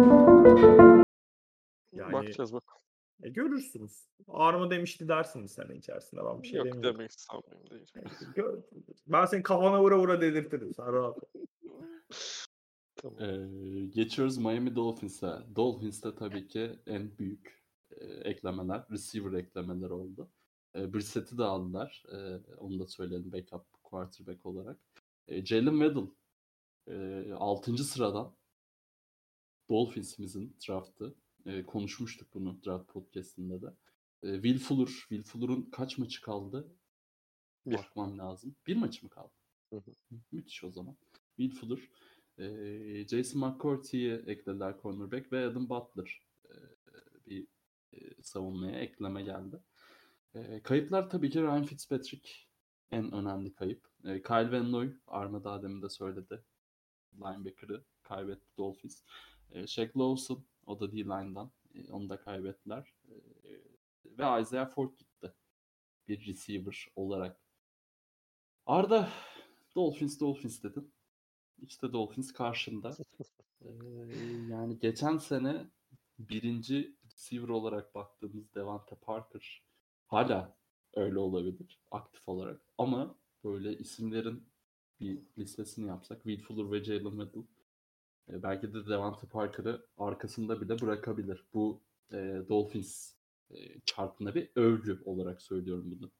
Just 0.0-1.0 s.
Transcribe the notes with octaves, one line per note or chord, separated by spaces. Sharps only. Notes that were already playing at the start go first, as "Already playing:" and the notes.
Already playing: B3
D4
F4
B4
A4
F4